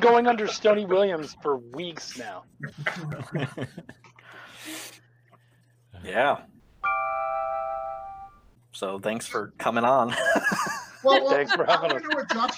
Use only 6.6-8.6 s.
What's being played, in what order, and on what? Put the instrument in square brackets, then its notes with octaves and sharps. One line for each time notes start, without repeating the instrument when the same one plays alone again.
[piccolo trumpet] E5 [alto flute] G5 [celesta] D6 F6 D7